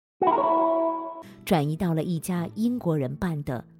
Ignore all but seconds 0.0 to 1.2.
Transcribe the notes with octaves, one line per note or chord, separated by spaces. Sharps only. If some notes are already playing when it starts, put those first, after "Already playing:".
F#4
E4
A#4
C#5
E4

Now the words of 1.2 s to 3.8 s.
转移到了一家英国人办的